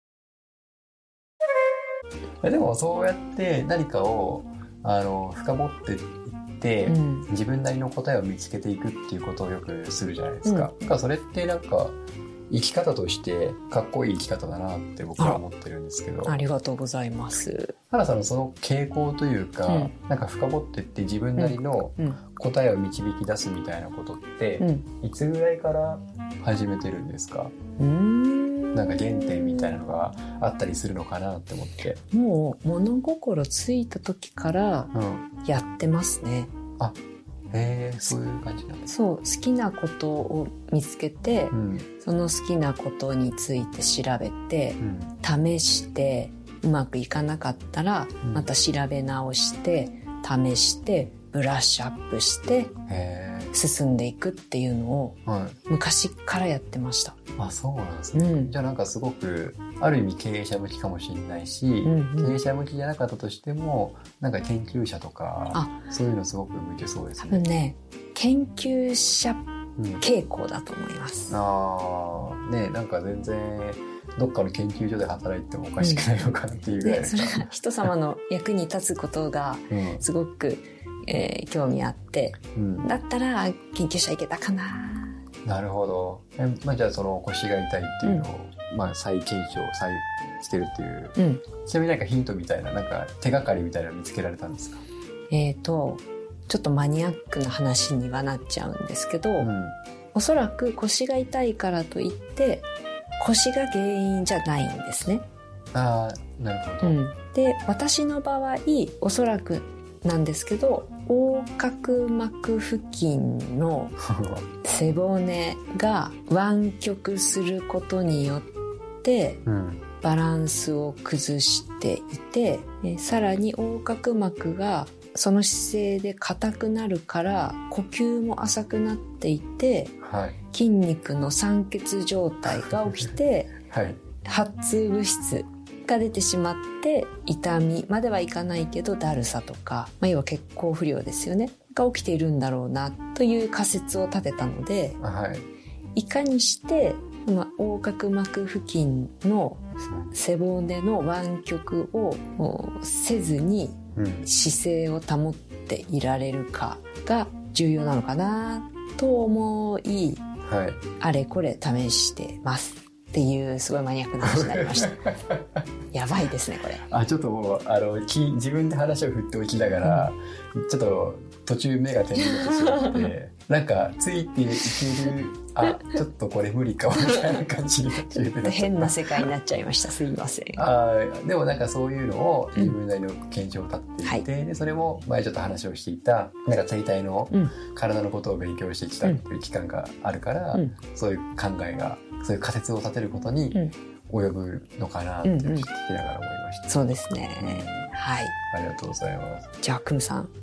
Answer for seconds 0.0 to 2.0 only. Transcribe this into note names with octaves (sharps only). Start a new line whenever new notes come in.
D#5
C#5
C5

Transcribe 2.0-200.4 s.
でもそうやって何かをあの深掘っていって、うん。自分なりの答えを見つけていくっていうことをよくするじゃないですか。だからそれってなんか生き方としてかっこいい生き方だなって僕は思ってるんですけど、ありがとうございます。花さんのその傾向というか、うんなんか深掘っていって自分なりのうん。答えを導き出すみたいなことって、うん。いつぐらいから始めてるんですか？うーん。なんか原点みたいなのがあったりするのかなって思って。もう物心ついた時からうん。やってますね。へえ、そういう感じなんです。そう、好きなことを見つけてう、ん。その好きなことについて調べてう、ん。試して、うまくいかなかったら、うんまた調べ直して、試して、ブラッシュアップして。進んでいくっていうのをはい。昔からやってました。あ、そうなんですね。うん。じゃあなんかすごく、ある意味経営者向きかもしれないし、うんうん経営者向きじゃなかったとしても、なんか研究者とか、あそういうのすごく向いてそうです多ね。分ね、研究者うん、傾向だと思います。ああ、ねなんか全然、どっかの研究所で働いてもおかしくないのかなっていうぐらい。で、それが人様の役に立つことがうんすごく、えー興味あって、うん、だったら研究者いけたかななるほど。えまあ、じゃあその腰が痛いっていうのを、まあ再検証、再してるっていう。うん。ちなみになんかヒントみたいな、なんか手がかりみたいなの見つけられたんですか？えっ、と、ちょっとマニアックな話にはなっちゃうんですけど、うん。おそらく腰が痛いからといって、腰が原因じゃないんですね。ああ、なるほど。うん。で、私の場合、おそらくなんですけど、横隔膜付近の背骨が湾曲することによってうん。バランスを崩していて、えーさらに横隔膜がその姿勢で硬くなるから呼吸も浅くなっていてはい。筋肉の酸欠状態が起きてはい。発痛物質が出てしまって痛みまではいかないけどだるさとか、まあ、要は血行不良ですよねが起きているんだろうなという仮説を立てたのではい。いかにしてこの横隔膜付近の背骨の湾曲をおせずにうん。姿勢を保っていられるかが重要なのかなと思いはい。あれこれ試してますっていうすごいマニアックな話になりました。やばいですねこれ。あ、ちょっともう、あの、き自分で話を振っておきながら、ちょっと途中目が点になってしまって、 なんか、ついていける、あ、ちょっとこれ無理かも、みたいな感じになっちゃった変な世界になっちゃいました。すいません。あーでもなんかそういうのを自分なりの検証を立ってい。て、でそれも前ちょっと話をしていたなんか生体のうん。体のことを勉強してきたっていう期間があるから、うん。そういう考えがそういう仮説を立てることにうん。及ぶのかなっていうのを聞きながら思いました、そうですね。はい。ありがとうございます。じゃあクムさん。